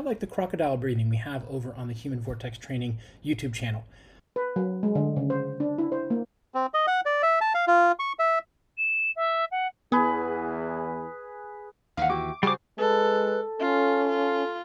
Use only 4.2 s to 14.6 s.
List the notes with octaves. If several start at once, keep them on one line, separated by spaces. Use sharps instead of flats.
B4
F#3
G#3
D3
C#3
C5
D4
E4
C5
A#3
C4
D#5
F#5
D5
E5
A5
F5
F4
C#6
E5
E7
E5
F#5
E2 B3 G#4 B4
D#2 E3 D#4 F5 F#5
E4 F#4 G4 D6
C#3 G3 F#4 G#4 C5 D6
G#3 A4 B4
C#4 F4 A4
F4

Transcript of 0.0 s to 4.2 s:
of like the crocodile breathing we have over on the Human Vortex Training YouTube channel.